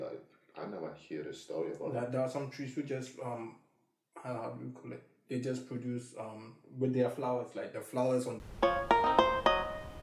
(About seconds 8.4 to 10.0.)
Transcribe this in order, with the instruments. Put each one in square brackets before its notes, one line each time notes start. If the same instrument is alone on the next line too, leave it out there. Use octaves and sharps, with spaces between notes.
[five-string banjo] F3 C#5
A#4
C4 D#4
C5
F#3 D#5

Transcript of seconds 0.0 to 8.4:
like I never hear the story about it. There, there are some trees who just um how do you call it? They just produce um with their flowers, like the flowers on